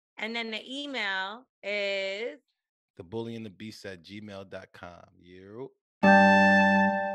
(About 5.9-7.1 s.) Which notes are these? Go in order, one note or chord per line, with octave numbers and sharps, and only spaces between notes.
G2 D5 G5 A5 G6